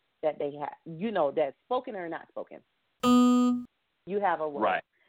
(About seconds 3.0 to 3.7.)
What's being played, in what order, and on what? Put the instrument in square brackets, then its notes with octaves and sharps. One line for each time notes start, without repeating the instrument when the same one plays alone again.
[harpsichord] B3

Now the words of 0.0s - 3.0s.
that they have, you know, that's spoken or not spoken.